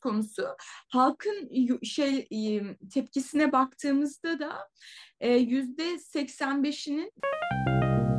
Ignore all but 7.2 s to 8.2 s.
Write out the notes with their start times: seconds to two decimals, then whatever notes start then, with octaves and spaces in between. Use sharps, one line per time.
7.23 C#5
7.33 D#5
7.42 F5
7.51 C2 G5
7.66 C2 F5
7.82 C2 D#5
7.97 A#2